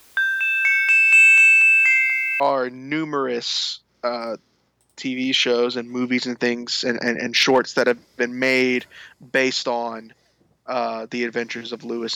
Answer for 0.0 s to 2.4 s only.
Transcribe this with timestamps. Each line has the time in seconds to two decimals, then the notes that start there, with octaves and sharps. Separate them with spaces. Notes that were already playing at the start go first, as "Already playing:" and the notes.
0.17 G6
0.41 E7
0.65 C#7
0.89 E7
1.13 E7
1.38 E7
1.61 E7
1.86 C7
2.10 C7